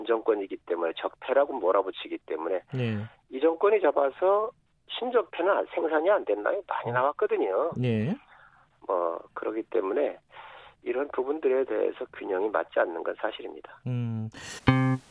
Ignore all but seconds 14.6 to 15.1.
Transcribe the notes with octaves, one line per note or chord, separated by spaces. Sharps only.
C3